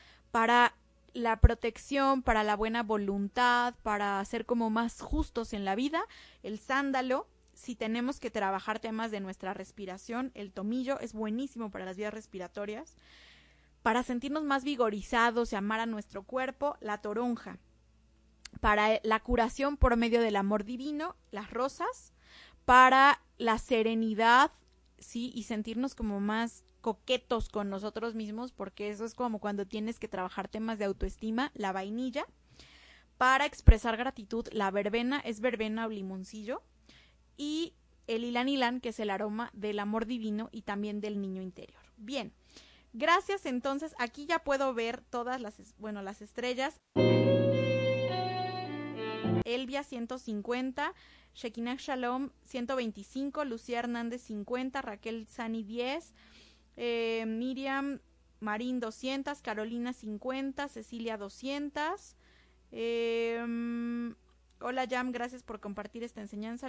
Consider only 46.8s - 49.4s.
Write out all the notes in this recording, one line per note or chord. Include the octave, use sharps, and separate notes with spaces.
A#2 F#3 B3 D#4 G4 C5
C#5
C5
F#4
D4
A3
A2 F3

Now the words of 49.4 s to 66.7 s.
Elvia 150, Shekinah Shalom 125, Lucía Hernández 50, Raquel Sani 10, eh, Miriam Marín 200, Carolina 50, Cecilia 200. Eh, hola Jam, gracias por compartir esta enseñanza.